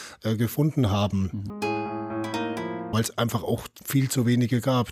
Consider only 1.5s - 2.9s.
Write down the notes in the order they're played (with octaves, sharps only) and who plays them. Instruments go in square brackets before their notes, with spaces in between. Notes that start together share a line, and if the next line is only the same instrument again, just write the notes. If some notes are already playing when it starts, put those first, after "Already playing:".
Already playing: [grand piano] G#3
[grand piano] A2 [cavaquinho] G#4
[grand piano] A2
A2
[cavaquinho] E4
[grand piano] A#3 [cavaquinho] D#4
[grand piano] F3 [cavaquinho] E4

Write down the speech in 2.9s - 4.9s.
weil es einfach auch viel zu wenige gab.